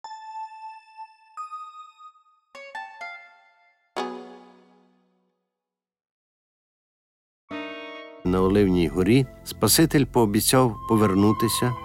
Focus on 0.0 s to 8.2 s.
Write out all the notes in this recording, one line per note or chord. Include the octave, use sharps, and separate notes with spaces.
A5
D#6
C#5
A5
F5
F#3 B3 G#4
D4 D#4 A#4 D#5 E5 C#6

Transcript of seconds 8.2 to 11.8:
на Оливній горі, Спаситель пообіцяв повернутися,